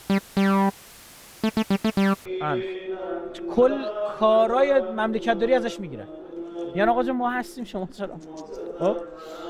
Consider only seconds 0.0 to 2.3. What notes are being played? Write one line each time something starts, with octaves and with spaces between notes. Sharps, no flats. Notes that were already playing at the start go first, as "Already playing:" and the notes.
G3
G3
A3
A3
G3
A3
G3